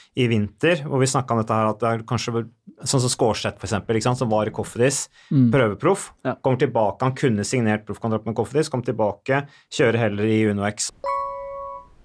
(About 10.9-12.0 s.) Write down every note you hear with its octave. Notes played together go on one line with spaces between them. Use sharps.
C#5 B5 C#6